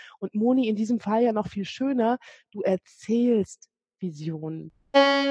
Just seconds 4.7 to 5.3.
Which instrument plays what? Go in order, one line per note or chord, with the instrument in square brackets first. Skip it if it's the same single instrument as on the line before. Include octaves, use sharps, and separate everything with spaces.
[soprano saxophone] C#4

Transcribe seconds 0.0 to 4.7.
Und Moni in diesem Fall ja noch viel schöner, du erzählst Visionen.